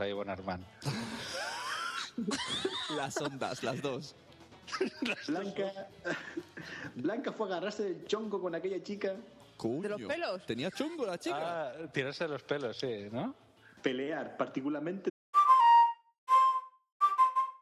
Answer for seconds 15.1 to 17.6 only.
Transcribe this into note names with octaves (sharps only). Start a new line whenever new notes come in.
D6
C6
A#5
C6
D6
C6
C6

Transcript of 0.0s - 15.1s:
ahí, buen hermano. Las ondas, las dos. Blanca, Blanca fue a agarrarse del chonco con aquella chica. ¿De los pelos? Tenía chungo la chica. Ah, tirarse los pelos, sí, ¿no? Pelear, particularmente